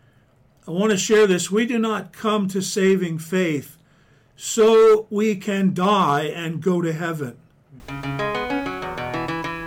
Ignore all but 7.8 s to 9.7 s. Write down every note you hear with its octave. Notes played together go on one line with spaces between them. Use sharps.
C#3
C#3
G#3
B3
C#4
F#3
E2
B2
E3
E3
E3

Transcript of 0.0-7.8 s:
I want to share this. We do not come to saving faith so we can die and go to heaven.